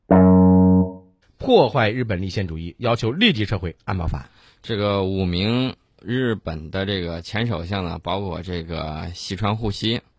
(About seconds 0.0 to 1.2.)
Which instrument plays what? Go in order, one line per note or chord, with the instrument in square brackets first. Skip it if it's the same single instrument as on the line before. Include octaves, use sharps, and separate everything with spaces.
[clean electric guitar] F#2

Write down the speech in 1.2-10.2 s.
破坏日本立宪主义，要求立即撤回安保法。这个五名日本的这个前首相呢，包括这个西川护熙、